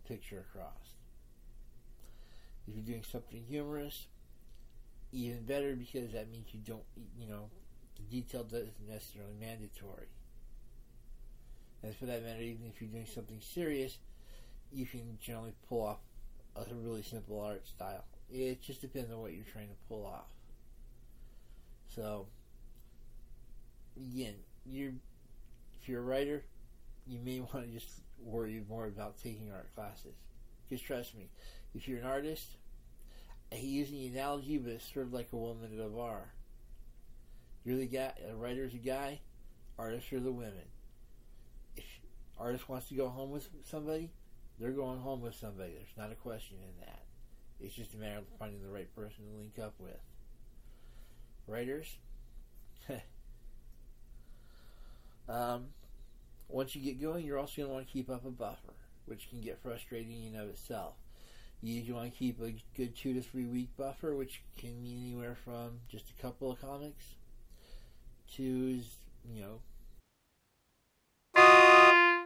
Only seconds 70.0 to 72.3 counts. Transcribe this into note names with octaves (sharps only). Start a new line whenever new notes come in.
F4 F#4 D#5 D#6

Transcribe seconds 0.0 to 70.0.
picture across. If you're doing something humorous, even better because that means you don't, you know, the detail doesn't necessarily mandatory. And for that matter, even if you're doing something serious, you can generally pull off a really simple art style. It just depends on what you're trying to pull off. So, again, you're if you're a writer, you may want to just worry more about taking art classes. Because trust me, if you're an artist, I hate using the analogy, but it's sort of like a woman at a bar. You're the guy, a writer's a guy, artists are the women. If artist wants to go home with somebody, they're going home with somebody. There's not a question in that. It's just a matter of finding the right person to link up with. Writers, Um, once you get going, you're also going to want to keep up a buffer, which can get frustrating in and of itself. You usually want to keep a good two to three week buffer, which can mean anywhere from just a couple of comics to, you know,